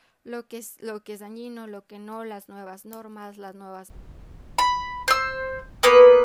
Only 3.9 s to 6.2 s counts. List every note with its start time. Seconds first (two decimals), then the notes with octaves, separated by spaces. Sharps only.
4.58 B5
5.08 C5 E6
5.83 A#3 B3 B4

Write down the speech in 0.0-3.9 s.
lo que es lo que es dañino, lo que no, las nuevas normas, las nuevas